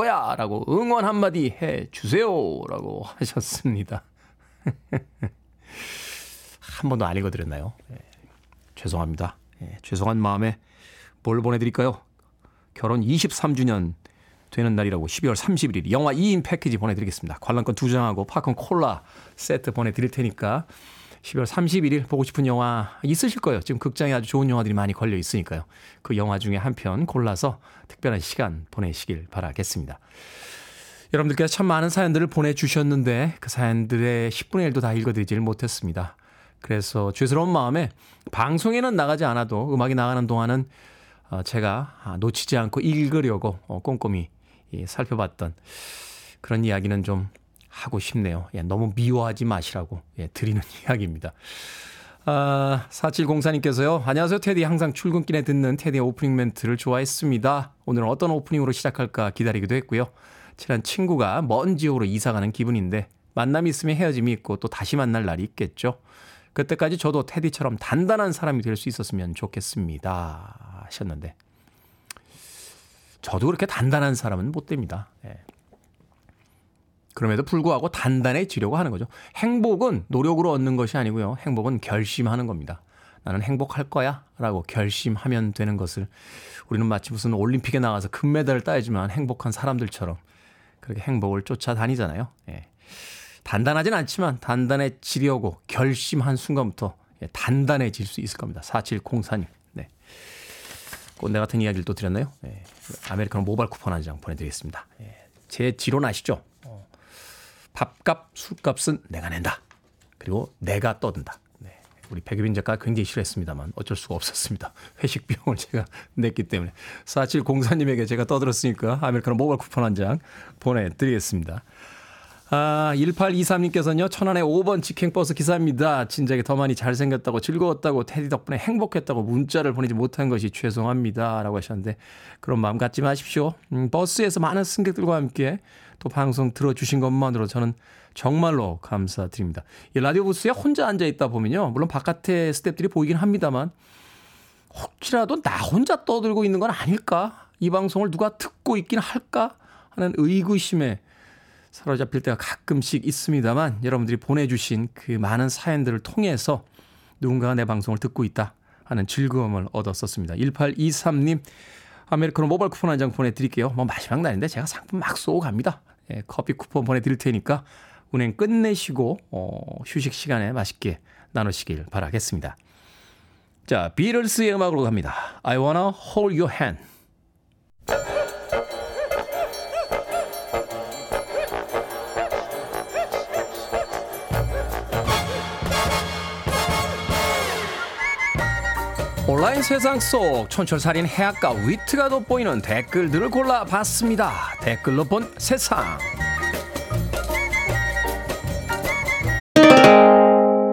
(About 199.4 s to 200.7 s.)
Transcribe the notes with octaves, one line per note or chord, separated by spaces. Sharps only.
D#4
D5
C4
A#4
G#3